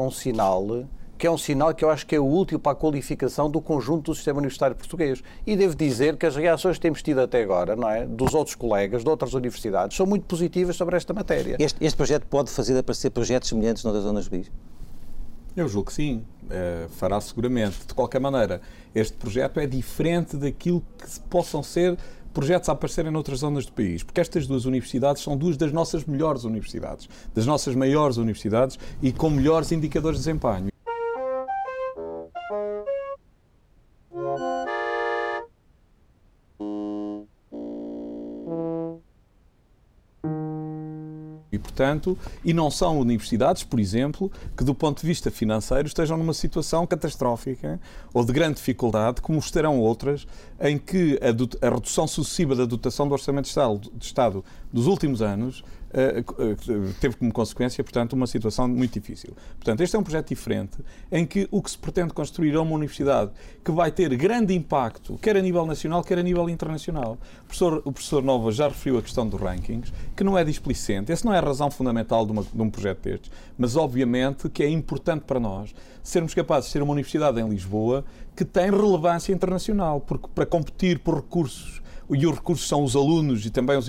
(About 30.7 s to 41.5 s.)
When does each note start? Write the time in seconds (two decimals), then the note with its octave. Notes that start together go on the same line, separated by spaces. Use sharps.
30.87 A#4
31.16 C4
31.48 G5
31.65 C5
31.96 E2
32.36 F5
32.50 G#3
32.87 C#5
34.13 C#3 F4
34.36 C4 F4 F#6
34.66 F4 G#4 A#4 D5
36.60 G#2
37.52 A#1
38.47 E3
40.24 D#3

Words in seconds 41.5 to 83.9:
E, portanto, e não são universidades, por exemplo, que do ponto de vista financeiro estejam numa situação catastrófica ou de grande dificuldade, como estarão outras, em que a, a redução sucessiva da dotação do Orçamento de Estado, de Estado dos últimos anos uh, teve como consequência, portanto, uma situação muito difícil. Portanto, este é um projeto diferente, em que o que se pretende construir é uma universidade universidade que vai ter grande impacto, quer a nível nacional, quer a nível internacional. O professor, o professor Nova já referiu a questão dos rankings, que não é displicente, essa não é a razão fundamental de, uma, de um projeto destes, mas obviamente que é importante para nós sermos capazes de ser uma universidade em Lisboa que tem relevância internacional, porque para competir por recursos e os recursos são os alunos e também os